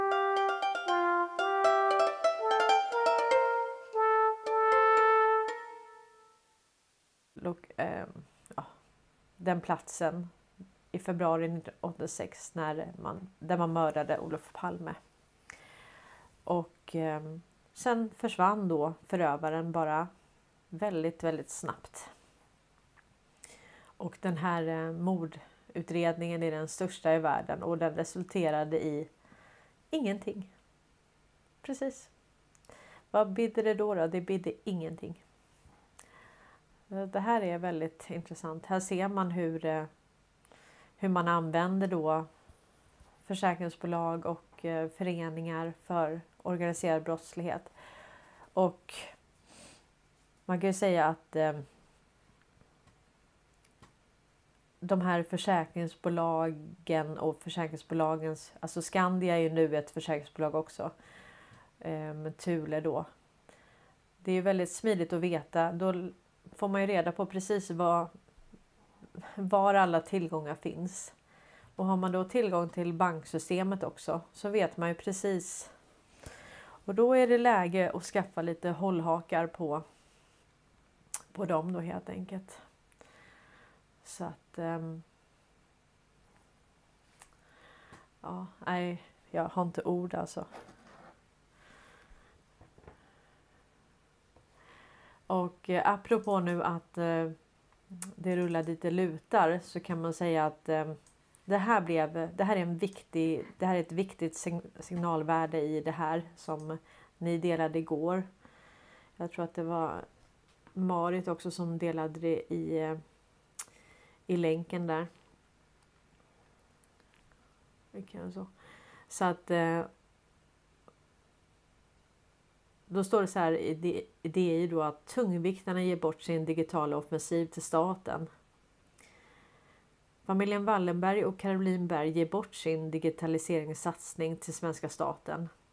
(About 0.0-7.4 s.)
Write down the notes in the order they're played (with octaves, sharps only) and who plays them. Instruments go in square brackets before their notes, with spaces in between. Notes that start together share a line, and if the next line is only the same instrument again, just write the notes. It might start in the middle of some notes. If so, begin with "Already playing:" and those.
Already playing: [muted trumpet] G4
[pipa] F5
G5
F5
G5
F5
[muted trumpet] F4 [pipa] G5
[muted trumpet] G4 [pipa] F5
[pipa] E5
D5
E5
D5
E5
[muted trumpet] A4
[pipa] G5
F5
G5
[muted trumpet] A#4 [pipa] F5
[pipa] E5
D5
C5
[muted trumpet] A4
[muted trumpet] A4 [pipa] D5
[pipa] C5
A#4
A#4